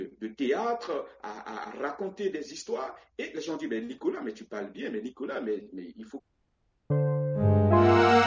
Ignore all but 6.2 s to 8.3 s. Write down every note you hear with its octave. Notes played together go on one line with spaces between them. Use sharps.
D3 C5
G2 G#3
A#3 F4 E5 F#5 G#5 C6 E6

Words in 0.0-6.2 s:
théâtre, à, raconter des histoires. Et les gens disent, mais Nicolas, mais tu parles bien, mais Nicolas, mais, il faut